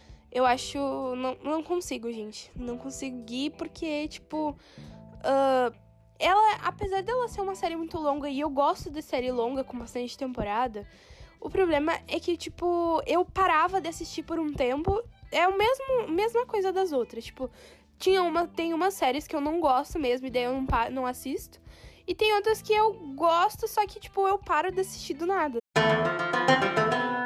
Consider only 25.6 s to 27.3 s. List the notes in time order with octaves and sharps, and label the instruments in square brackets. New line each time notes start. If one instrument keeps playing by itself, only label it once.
[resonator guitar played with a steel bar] E2 A3
E2
F3
F3
F3 B3
E2 C4
F3 G3
E2 A3
C3 B3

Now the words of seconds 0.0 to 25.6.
Eu acho. Não, não consigo, gente. Não consegui porque, tipo. Uh, ela, apesar dela ser uma série muito longa e eu gosto de série longa com bastante temporada, o problema é que, tipo, eu parava de assistir por um tempo. É o mesmo mesma coisa das outras. Tipo, tinha uma, tem umas séries que eu não gosto mesmo, e daí eu não, não assisto. E tem outras que eu gosto, só que, tipo, eu paro de assistir do nada,